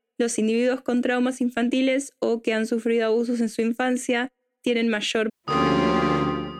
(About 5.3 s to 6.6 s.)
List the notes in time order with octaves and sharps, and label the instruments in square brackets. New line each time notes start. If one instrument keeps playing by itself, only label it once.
[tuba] D2 [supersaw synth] D3 A#3 C#4 [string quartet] F3 F4 G4 [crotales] D#6